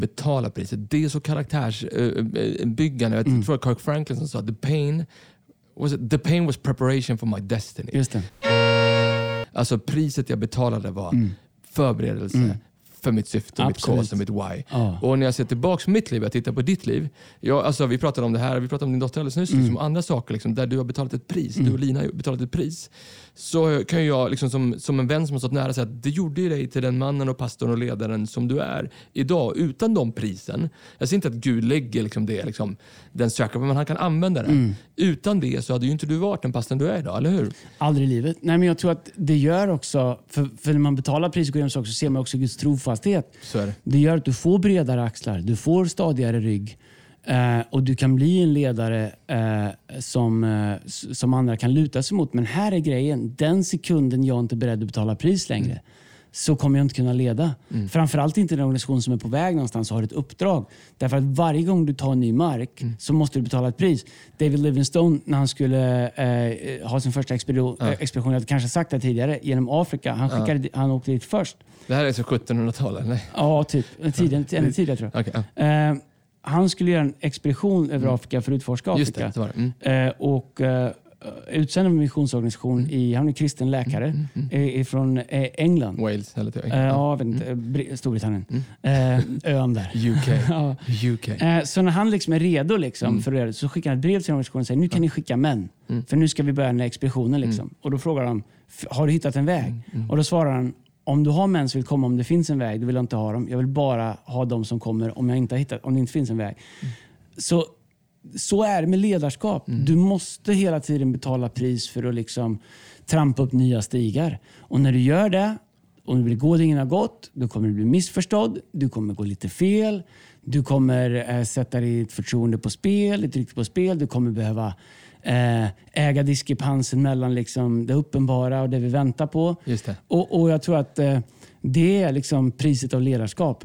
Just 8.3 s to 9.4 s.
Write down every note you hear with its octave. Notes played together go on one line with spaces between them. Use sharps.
A#2 A#4 C#5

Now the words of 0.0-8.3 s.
betalar priset. Det är så karaktärsbyggande. Jag Mm. tror var Kirk Franklin som sa the pain, was the pain was preparation for my destiny. Just det.